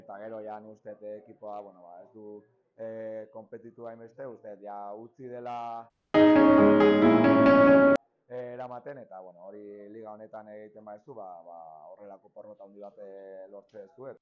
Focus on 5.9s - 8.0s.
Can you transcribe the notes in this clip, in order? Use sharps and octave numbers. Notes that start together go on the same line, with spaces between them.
D#4 G#4
C#4
G#3
G#4
A#2 E4
C#4
C#4
C#4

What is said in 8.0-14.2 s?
eramaten eta bueno, hori liga honetan egiten baezu, ba, ba horrelako porrota handi bat eh, lortze duet.